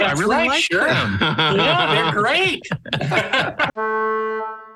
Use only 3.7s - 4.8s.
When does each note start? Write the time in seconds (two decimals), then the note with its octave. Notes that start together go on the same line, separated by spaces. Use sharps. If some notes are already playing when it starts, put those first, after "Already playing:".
3.77 A3